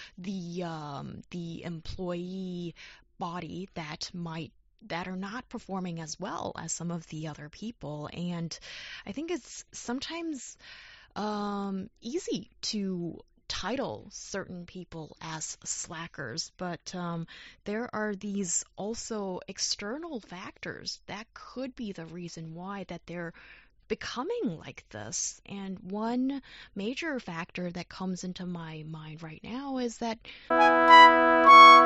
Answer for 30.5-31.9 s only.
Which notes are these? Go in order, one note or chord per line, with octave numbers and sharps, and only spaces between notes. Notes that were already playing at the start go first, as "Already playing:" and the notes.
Already playing: B3 E4
G#5
B5
B3 E4 C#6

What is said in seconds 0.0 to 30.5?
the um, the employee body that might that are not performing as well as some of the other people and i think it's sometimes um, easy to title certain people as slackers, but um, there are these also external factors that could be the reason why that they're becoming like this. And one major factor that comes into my mind right now is that